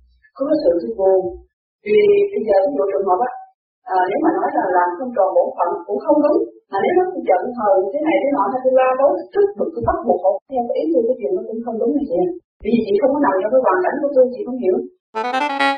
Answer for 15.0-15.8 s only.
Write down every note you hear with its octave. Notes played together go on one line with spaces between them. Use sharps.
A3
B3
C4
D4
C#4
C#4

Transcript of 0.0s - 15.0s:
có cái sự tôi buồn vì bây giờ ví dụ trường hợp á à, nếu mà nói là làm không tròn bổn phận cũng không đúng mà nếu nó giận hờn thế này thế nọ hay tôi la đối tức bực tôi bắt buộc họ theo cái ý tôi cái chuyện nó cũng không đúng như chị vì chị không có nằm trong cái hoàn cảnh của tôi chị không hiểu.